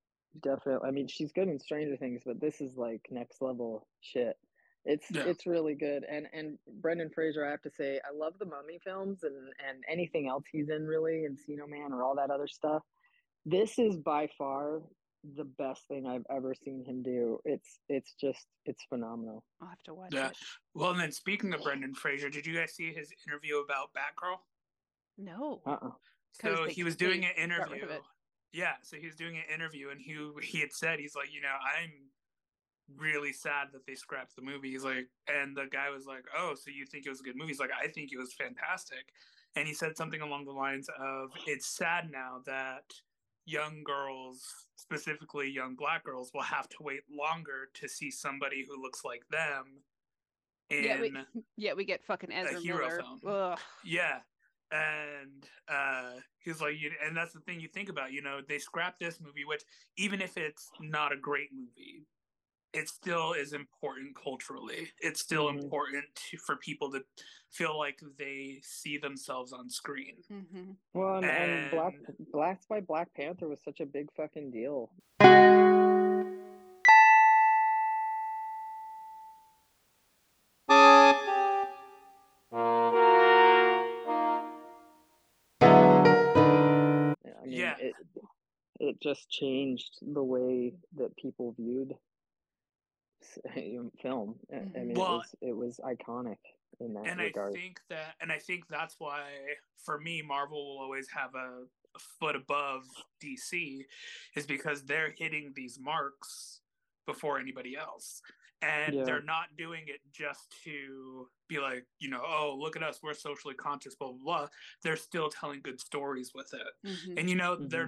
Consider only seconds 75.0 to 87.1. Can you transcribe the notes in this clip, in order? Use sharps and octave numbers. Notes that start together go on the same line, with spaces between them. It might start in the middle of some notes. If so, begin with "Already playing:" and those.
G#3 F#4
A5 B6
C#4 G#4 G#5 A5 D6 D#6
G4
A#2 A#3
A#2 A#3 F#4 A#4
A#3 D#4 F4
D3 F#3 G#3 B3 E4
A#4
D3 D#4 B4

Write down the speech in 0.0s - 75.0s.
definitely I mean she's good in Stranger Things, but this is like next level shit. It's Yeah. it's really good. And and Brendan Fraser, I have to say, I love the Mummy films and and anything else he's in really, Encino Man or all that other stuff. This is by far the best thing I've ever seen him do. It's it's just it's phenomenal. I'll have to watch Yeah. it. Well, and then speaking of Brendan Fraser, did you guys see his interview about Batgirl? No. Uh-uh. 'Cause So he was doing an interview. Yeah, so he was doing an interview, and he he had said he's like, you know, I'm really sad that they scrapped the movie. He's like, and the guy was like, oh, so you think it was a good movie? He's like, I think it was fantastic, and he said something along the lines of, it's sad now that young girls, specifically young black girls, will have to wait longer to see somebody who looks like them. In Yeah, we, yeah, we get fucking Ezra hero Miller. film. Ugh. yeah. And uh he's like you and that's the thing you think about, you know, they scrapped this movie, which even if it's not a great movie, it still is important culturally. It's still Mhm. important to, for people to feel like they see themselves on screen. hmm Well, and, and Black And- Black's by Black Panther was such a big fucking deal.